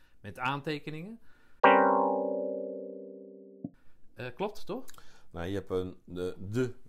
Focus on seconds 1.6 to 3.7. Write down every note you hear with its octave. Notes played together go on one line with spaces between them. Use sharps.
G3 C4 C#4 A#4 B4 G5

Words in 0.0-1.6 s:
met aantekeningen.